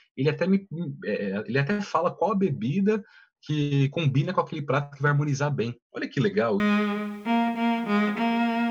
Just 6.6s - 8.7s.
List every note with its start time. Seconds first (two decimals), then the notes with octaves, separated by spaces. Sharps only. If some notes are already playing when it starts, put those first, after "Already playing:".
Already playing: G#3
7.26 A#3
7.57 A#3
7.87 G#3
8.18 A#3